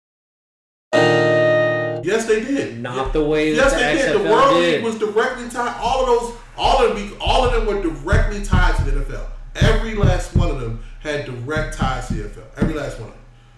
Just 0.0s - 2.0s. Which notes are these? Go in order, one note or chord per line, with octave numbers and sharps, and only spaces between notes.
A#2 D3 D#3 D#5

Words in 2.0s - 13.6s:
Yes, they did. Not Yeah. the way Yes, that they the did. The World did. League was directly tied. All of those, all of them, all of them were directly tied to the NFL. Every last one of them had direct ties to the NFL. Every last one of them.